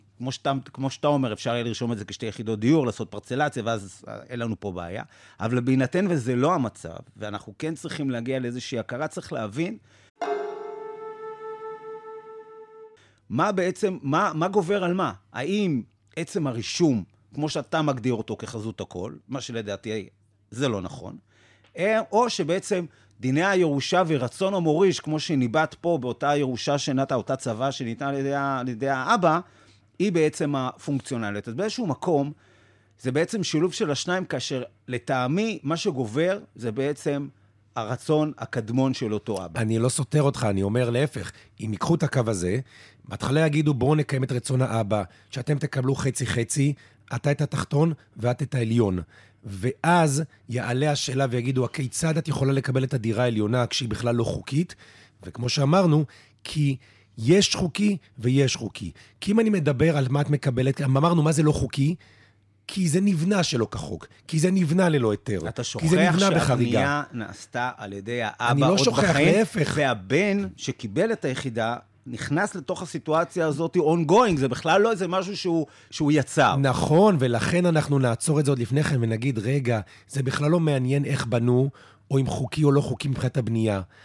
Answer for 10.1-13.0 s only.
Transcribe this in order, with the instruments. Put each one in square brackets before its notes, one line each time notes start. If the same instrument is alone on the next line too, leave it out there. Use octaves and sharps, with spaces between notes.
[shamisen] F#3 G3 F5 [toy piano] D4 G#4 [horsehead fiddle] A4